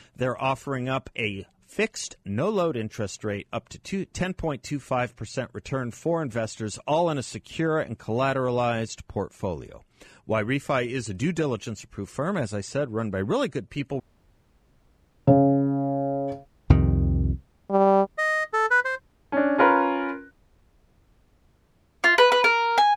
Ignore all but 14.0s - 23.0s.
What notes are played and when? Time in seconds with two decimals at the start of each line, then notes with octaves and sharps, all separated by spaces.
15.27 C#3
16.70 C2 F2 C3 D#3
17.71 G3
18.18 D#5
18.53 A4
18.71 B4
18.85 C5
19.32 C#4 D4
19.58 C#4 F4 A#4 B4
22.04 F4
22.18 B4
22.32 B4
22.44 A#4
22.78 G#5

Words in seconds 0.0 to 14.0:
They're offering up a fixed, no load interest rate up to 10.25% return for investors, all in a secure and collateralized portfolio. YRefy is a due diligence approved firm, as I said, run by really good people